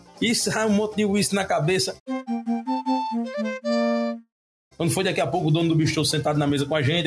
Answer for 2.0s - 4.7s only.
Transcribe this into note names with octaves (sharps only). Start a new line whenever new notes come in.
C4 C5
A#3 G5
A#3 G5
C4 A5
C4 A5
A#3
C5
A3 D5
C5
A#3 D5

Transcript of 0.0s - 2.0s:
Isso, ah, um monte de uísque na cabeça.